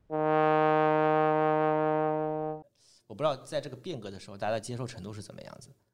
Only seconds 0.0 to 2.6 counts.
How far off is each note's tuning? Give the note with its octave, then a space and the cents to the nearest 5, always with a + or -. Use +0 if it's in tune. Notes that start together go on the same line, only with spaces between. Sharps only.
D#3 -10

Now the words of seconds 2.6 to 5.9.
我不知道在这个变革的时候大家的接受程度是怎么样子。